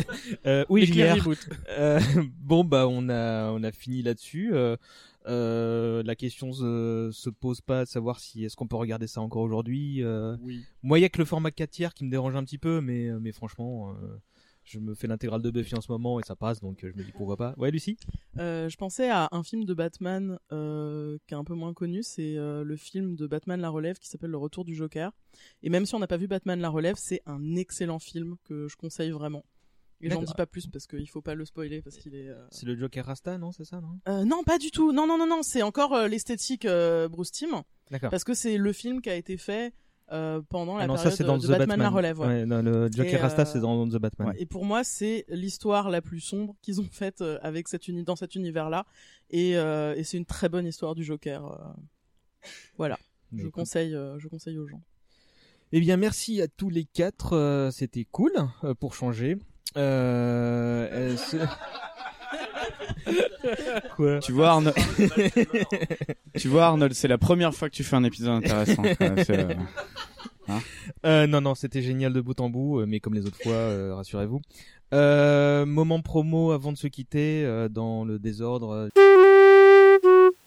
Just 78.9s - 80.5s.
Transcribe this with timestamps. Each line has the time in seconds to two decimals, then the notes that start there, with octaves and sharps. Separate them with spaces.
78.96 G4
79.16 F#4
79.23 G4
80.03 F#4